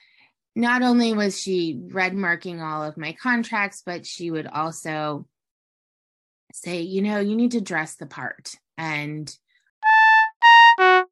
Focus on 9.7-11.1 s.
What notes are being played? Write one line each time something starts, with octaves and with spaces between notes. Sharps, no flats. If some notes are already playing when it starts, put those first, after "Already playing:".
A5
A#5
F#4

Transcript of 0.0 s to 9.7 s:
not only was she red marking all of my contracts, but she would also say, you know, you need to dress the part and